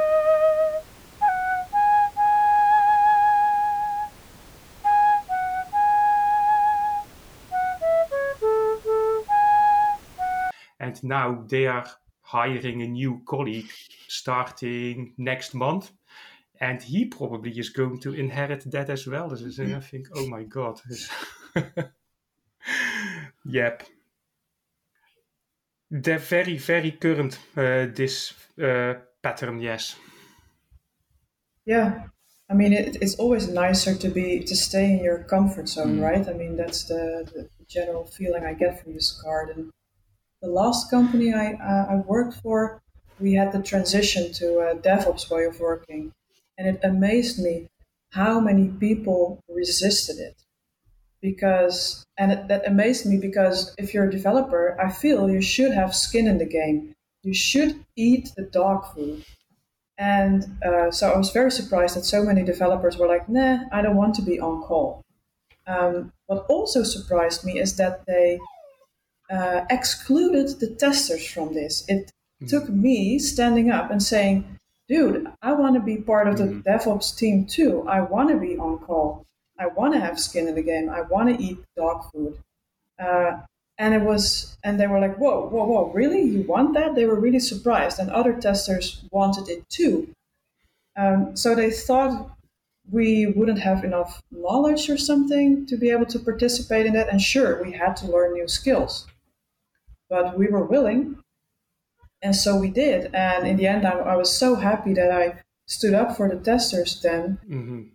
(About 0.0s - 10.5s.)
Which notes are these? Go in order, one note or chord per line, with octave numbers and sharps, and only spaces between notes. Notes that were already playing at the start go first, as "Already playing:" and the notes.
Already playing: D#5
G#5
F#5
G#5
G#5
G#5
F#5
G#5
F#5
E5
C#5
A4
A4
G#5
F#5